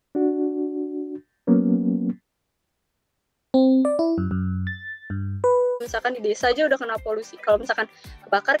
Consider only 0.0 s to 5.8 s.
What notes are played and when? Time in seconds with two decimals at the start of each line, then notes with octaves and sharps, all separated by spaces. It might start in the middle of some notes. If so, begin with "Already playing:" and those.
0.15 D4 F#4
1.47 F#3 A#3 B3 C#4
3.54 C4
3.85 D5
3.99 E4
4.18 F#2
4.31 F#2
4.67 A6
5.10 G2
5.44 B4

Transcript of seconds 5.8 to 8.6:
misalkan di desa aja udah kena polusi. Kalau misalkan bakar